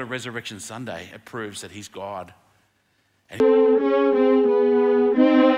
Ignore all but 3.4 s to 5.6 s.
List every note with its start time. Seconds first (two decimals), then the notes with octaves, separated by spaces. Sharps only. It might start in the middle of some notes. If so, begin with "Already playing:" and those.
Already playing: C4 A4
3.81 C#4 G#4
4.15 C4
4.48 B3
5.16 C4 D#4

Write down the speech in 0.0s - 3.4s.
Resurrection Sunday, it proves that he's God. And